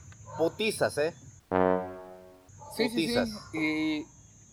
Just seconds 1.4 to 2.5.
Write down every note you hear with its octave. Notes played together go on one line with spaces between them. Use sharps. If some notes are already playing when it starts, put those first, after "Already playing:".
F#2